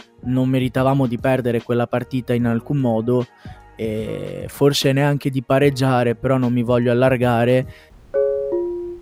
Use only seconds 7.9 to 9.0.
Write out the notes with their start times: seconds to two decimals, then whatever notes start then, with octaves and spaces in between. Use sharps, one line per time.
8.14 G#4 C#5
8.52 F4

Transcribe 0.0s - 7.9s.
non meritavamo di perdere quella partita in alcun modo, forse neanche di pareggiare, però non mi voglio allargare.